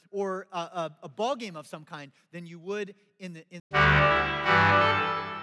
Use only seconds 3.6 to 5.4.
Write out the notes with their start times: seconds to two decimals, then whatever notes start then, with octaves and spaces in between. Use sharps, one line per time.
3.73 D2 D3 G3 F#4
4.09 E4
4.44 G2 E3 G3 F#4
4.80 A4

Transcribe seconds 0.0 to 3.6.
or a, a, a, ball game of some kind than you would in the, in